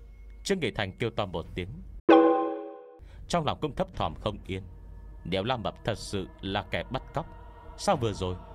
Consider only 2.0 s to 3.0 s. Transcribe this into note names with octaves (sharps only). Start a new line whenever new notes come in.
E4 G#4 B4 C#5 G5 C6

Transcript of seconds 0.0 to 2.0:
Trương Nghệ Thành kêu to một tiếng.